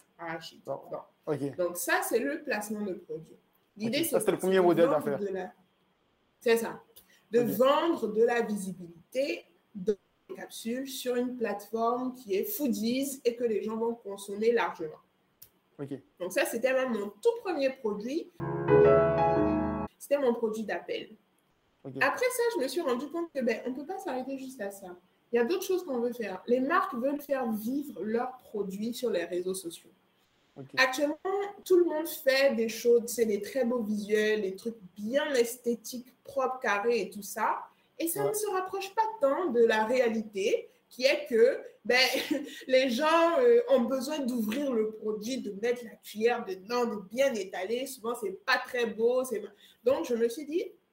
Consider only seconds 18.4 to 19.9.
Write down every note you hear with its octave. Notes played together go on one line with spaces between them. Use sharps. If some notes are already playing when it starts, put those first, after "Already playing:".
Already playing: C#2 C#3 E3
D#2 C#3 E3 G#4 B4
C#5 E5
E5 G#5
E1 D#2 D#3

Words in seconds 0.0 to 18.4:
arachide. Donc, ça, c'est le placement de produit. L'idée, c'est le premier modèle d'affaires. C'est ça. De vendre de la visibilité capsules sur une plateforme qui est Foodies et que les gens vont consommer largement. Donc ça, c'était même mon tout premier produit.